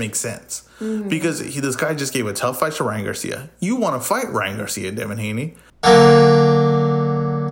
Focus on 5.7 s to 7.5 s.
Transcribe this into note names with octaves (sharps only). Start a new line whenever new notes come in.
D3 F#3 A#3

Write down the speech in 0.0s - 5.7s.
makes sense. Mm-hmm. Because he, this guy just gave a tough fight to Ryan Garcia. You want to fight Ryan Garcia, Devin Haney.